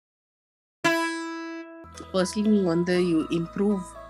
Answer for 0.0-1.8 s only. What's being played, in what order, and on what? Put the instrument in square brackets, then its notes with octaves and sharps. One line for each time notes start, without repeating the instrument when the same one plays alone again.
[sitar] E4